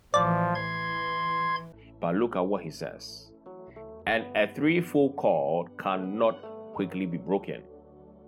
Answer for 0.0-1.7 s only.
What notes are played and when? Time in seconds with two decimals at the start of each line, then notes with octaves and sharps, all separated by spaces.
0.14 A1 E3 F3 D5
0.55 E3 C6 G#6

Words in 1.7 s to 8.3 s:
But look at what he says. And a threefold cord cannot quickly be broken.